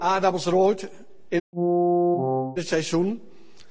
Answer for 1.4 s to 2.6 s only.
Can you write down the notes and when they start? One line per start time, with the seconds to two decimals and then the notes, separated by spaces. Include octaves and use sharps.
1.56 F3
2.17 C3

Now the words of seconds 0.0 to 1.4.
aardappels rooit in